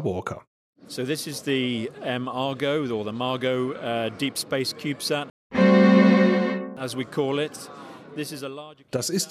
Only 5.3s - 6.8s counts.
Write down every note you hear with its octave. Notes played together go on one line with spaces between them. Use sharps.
G3 A3 C4 F#4 C5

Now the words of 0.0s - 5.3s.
Walker. So this is the um, Argo or the Margo uh, Deep Space CubeSat